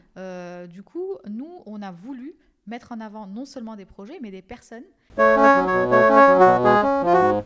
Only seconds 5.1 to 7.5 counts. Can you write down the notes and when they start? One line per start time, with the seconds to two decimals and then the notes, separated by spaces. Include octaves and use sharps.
5.18 A3 C#5
5.36 C#4
5.43 C#5
5.55 F#3
5.67 C#5
5.73 B2
5.91 A3 C#5
6.09 C#4
6.16 C#5
6.28 F#3
6.40 F#4
6.46 B2
6.64 G#3 G#4
6.82 C#4
7.01 F3 F4
7.13 F#4
7.19 G#2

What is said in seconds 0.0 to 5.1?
Exactement. du coup, nous, on a voulu mettre en avant non seulement des projets, mais des personnes,